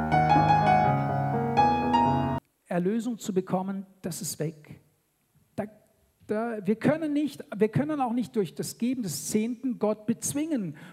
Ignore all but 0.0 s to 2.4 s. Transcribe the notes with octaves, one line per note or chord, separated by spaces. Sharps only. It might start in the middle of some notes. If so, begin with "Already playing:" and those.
Already playing: D#2
D#3 F#5
G#5
G#1
G#5
G#3
F#5
C#3
C#3
A#3
E2 G#5
E2
A#5
F#1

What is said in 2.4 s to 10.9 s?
Erlösung zu bekommen, das ist weg. Da, da, wir, können nicht, wir können auch nicht durch das Geben des Zehnten Gott bezwingen